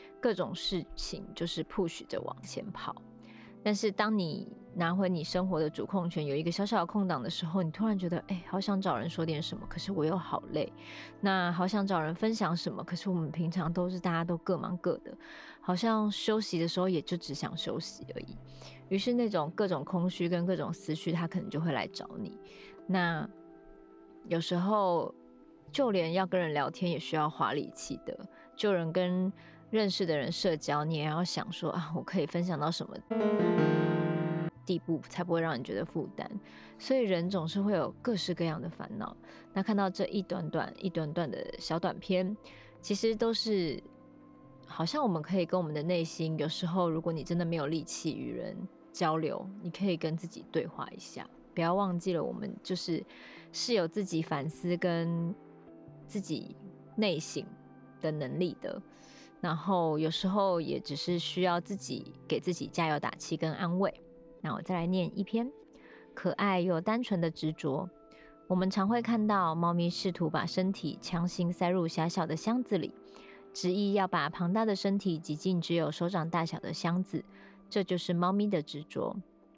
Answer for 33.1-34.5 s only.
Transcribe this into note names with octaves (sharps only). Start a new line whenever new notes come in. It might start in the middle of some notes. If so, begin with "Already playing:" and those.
Already playing: A3 A#3
G#3
F3
D#3